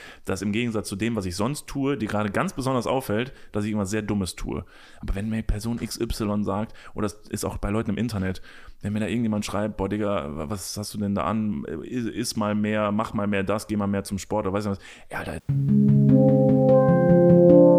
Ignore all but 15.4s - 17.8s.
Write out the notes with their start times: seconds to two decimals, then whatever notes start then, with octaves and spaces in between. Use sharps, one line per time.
15.49 C#3
15.69 G#3
15.88 C#3
16.09 C4
16.29 C4
16.49 C4
16.69 C5
16.89 F3
17.09 F3
17.30 F3
17.50 D4